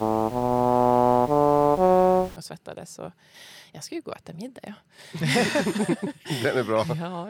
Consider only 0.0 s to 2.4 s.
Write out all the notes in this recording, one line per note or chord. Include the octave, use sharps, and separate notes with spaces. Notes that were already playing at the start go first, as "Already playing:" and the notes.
Already playing: A2
B2
D3
F#3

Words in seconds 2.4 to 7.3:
och svettades. Så jag ska ju gå och äta middag. Ja, den är bra. ja